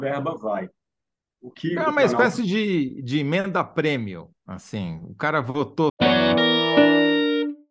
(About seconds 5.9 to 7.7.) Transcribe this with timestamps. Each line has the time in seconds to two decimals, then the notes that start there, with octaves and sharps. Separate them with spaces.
6.01 F#2 E3 F#3 B3 C#5 D5
6.38 A#4
6.77 D4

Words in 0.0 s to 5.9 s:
verba vai. O que é uma espécie de, de emenda prêmio, assim, o cara votou